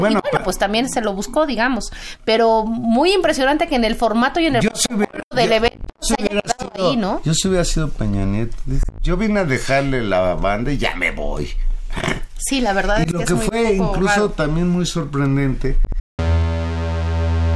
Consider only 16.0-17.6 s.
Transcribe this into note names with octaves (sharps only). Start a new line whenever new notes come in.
E2